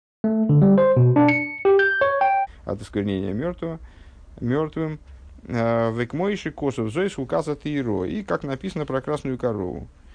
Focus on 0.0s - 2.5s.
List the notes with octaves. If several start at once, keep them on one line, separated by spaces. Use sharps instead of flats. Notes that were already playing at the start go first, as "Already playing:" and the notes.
A3
D3
G3
C5
B2
D4
C#7
G4
G6
C#5
G5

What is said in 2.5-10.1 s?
от осквернения мертвого, мертвым, э, векмойши косов зоис указа тиро, и как написано про красную корову.